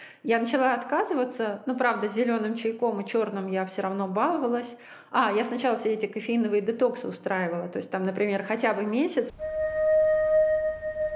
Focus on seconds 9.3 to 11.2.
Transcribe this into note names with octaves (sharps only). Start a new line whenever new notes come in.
D#5
D#5
D#5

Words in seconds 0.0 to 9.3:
Я начала отказываться, ну, правда, с зеленым чайком и черным я все равно баловалась. А, я сначала все эти кофеиновые детоксы устраивала, то есть там, например, хотя бы месяц